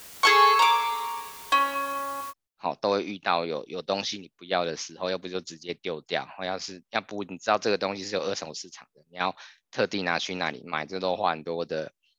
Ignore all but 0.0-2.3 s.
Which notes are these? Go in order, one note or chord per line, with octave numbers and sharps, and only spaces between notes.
G#4 A4 C#6
A#5 D6
C#4